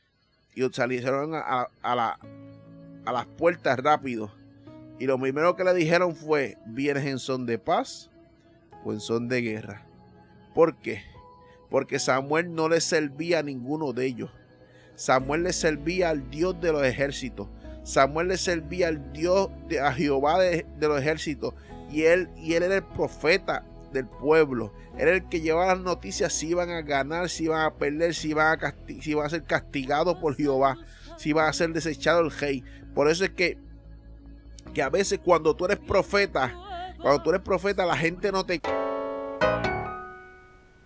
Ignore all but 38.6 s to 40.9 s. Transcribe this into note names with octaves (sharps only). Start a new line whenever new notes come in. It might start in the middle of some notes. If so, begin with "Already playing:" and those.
C3 G3 C#4 A4
A#1 B4 C5 D#5 F#6
D1 F#4 C#7
D#6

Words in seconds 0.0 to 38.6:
y salieron a, a las puertas rápido. Y lo primero que le dijeron fue, ¿vienes en son de paz o en son de guerra? ¿Por qué? Porque Samuel no le servía a ninguno de ellos. Samuel le servía al Dios de los ejércitos. Samuel le servía al Dios de a Jehová de, los ejércitos. Y él, y él era el profeta del pueblo. Era el que llevaba las noticias si iban a ganar, si iban a perder, si iban a, si iban a ser castigados por Jehová, si iban a ser desechado el rey. Por eso es que, que a veces cuando tú eres profeta, cuando tú eres profeta, la gente no te